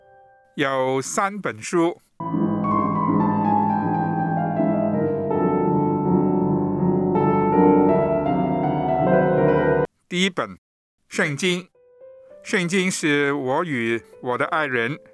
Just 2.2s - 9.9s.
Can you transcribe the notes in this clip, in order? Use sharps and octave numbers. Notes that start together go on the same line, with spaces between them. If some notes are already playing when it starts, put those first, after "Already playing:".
Already playing: A1 B5
G#2 E3
C#6
A1 C6
B5
G#2 E3
A5
A1 G#5
G5
G#2 E3 G#5
G5
A1 G5
F5
G#2 E3 E5
D#5
G1 A#4
F2 D3 F#3 A4
G1
F2 D3 F#3
G1
F2 D3 F#3
G1 A4
F2 D3 F#3 A#4
D2 E5
C3 D#3 F#3 F5
D2 F#5
E5
C3 D#3 F#3
C5
B4
D2 A#4
B4
A#4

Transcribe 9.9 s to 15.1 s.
第一本《圣经》，圣经是我与我的爱人